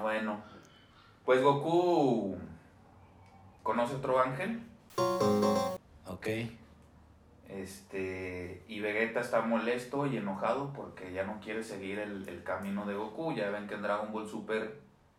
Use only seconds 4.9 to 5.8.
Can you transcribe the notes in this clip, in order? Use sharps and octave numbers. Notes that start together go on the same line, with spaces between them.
F#3 F4
G#2 C4
F#3 C4
C4